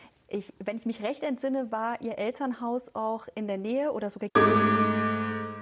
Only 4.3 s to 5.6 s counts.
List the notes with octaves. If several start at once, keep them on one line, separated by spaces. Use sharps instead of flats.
G#2 G#3 A3 D6 G#6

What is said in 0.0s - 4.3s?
Ich, wenn ich mich recht entsinne, war Ihr Elternhaus auch in der Nähe oder sogar